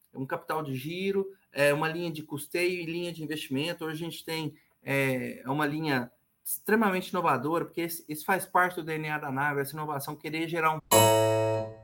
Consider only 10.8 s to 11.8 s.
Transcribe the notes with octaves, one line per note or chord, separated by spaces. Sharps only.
A2 C#5 A#5 B5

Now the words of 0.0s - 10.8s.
um capital de giro, é, uma linha de custeio e linha de investimento. Hoje a gente tem é, uma linha extremamente inovadora, porque isso faz parte do DNA da nave, essa inovação, querer gerar um